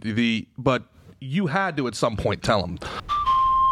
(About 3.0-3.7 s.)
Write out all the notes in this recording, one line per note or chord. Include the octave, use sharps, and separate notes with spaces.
D6
C6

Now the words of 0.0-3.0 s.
The but you had to at some point tell him,